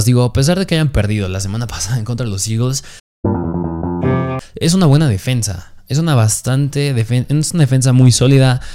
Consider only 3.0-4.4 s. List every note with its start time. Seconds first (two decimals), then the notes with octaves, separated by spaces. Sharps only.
3.24 G2 A#2
3.34 F2
3.44 E2
3.54 F2
3.64 E2
3.83 F2
4.03 E2 G2 C3
4.13 F2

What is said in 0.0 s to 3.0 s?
Digo, a pesar de que hayan perdido la semana pasada en contra de los Eagles,